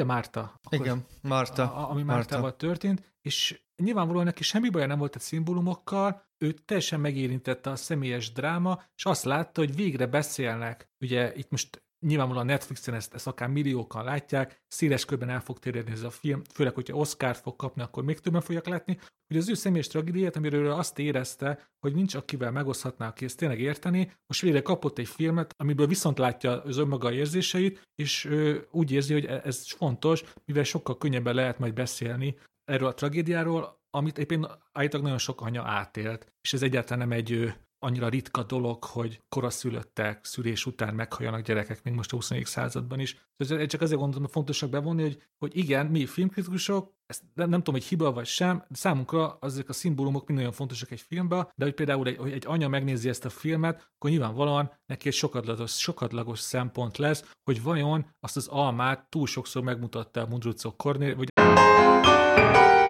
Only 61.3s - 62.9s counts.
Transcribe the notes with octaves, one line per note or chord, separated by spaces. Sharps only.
F#1 G#2 F3 C5
G#4 C5 A#5
G#3 C4 F4
D4 F#4 D6 D#7 G7
D#1 C#2 D7
G4 A#4 F#5 B5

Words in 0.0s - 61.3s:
Akkor Igen, Marta. A, ami Martával Marta. történt, és nyilvánvalóan neki semmi baja nem volt a szimbólumokkal, ő teljesen megérintette a személyes dráma, és azt látta, hogy végre beszélnek. Ugye itt most Nyilvánvalóan a Netflixen ezt, ezt akár milliókan látják, széles körben el fog terjedni ez a film, főleg, hogyha Oscar fog kapni, akkor még többen fogják látni, hogy az ő személyes tragédiát, amiről azt érezte, hogy nincs akivel megoszthatná, aki ezt tényleg érteni, most végre kapott egy filmet, amiből viszont látja az önmaga érzéseit, és ő úgy érzi, hogy e- ez fontos, mivel sokkal könnyebben lehet majd beszélni erről a tragédiáról, amit éppen állítólag nagyon sok anya átélt, és ez egyáltalán nem egy annyira ritka dolog, hogy koraszülöttek szülés után meghalljanak gyerekek, még most a 20. században is. Szóval csak azért gondolom, hogy fontosak bevonni, hogy, hogy igen, mi filmkritikusok ezt nem, tudom, hogy hiba vagy sem, de számunkra azok a szimbólumok mind nagyon fontosak egy filmben, de hogy például egy, hogy egy anya megnézi ezt a filmet, akkor nyilvánvalóan neki egy sokadlagos, sokadlagos szempont lesz, hogy vajon azt az almát túl sokszor megmutatta a Mundrucok Kornél, vagy